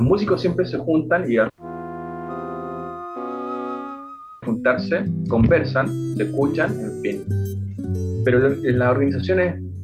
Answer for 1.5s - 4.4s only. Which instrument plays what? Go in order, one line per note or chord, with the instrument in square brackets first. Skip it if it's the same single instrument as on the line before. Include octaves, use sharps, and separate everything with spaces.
[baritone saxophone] E2 [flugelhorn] F4
[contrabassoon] C3 [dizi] D#6
[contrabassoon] B2 [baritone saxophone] C#4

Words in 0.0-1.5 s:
músicos siempre se juntan y al